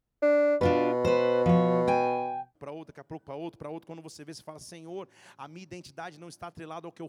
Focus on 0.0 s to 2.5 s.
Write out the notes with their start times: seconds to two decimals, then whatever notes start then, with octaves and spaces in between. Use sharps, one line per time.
0.22 D4
0.61 B2 D4 F4 B4
1.05 B4 C5
1.46 F3 C#5
1.88 G5 G#5